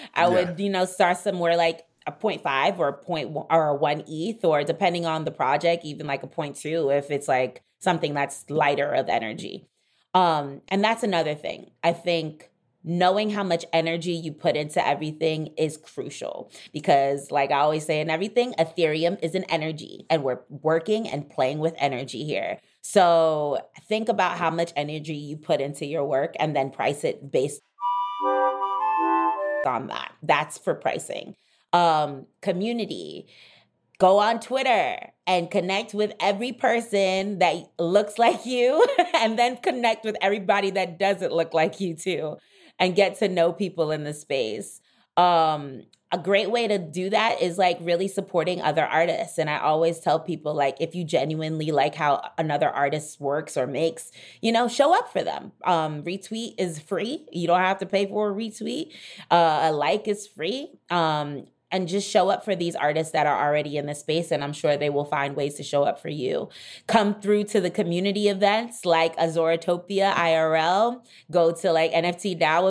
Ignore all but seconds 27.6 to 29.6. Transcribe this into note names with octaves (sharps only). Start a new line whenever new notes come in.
B5 D6
D4 G4 C5
B5 D6
A5 C6
E4 G4 B4
D5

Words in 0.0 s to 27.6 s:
I yeah. would, you know, start somewhere like a 0.5 or a point or a one ETH or depending on the project, even like a 0.2 if it's like something that's lighter of energy. Um, and that's another thing. I think knowing how much energy you put into everything is crucial because like i always say in everything ethereum is an energy and we're working and playing with energy here so think about how much energy you put into your work and then price it based